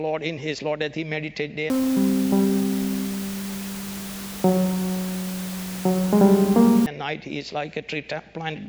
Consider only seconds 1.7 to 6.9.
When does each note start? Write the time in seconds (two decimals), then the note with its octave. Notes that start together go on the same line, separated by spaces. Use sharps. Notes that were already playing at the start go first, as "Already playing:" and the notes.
Already playing: C4
1.97 G3
2.33 G3
4.44 F#3
5.85 F#3
6.13 G#3
6.21 G3
6.56 A#3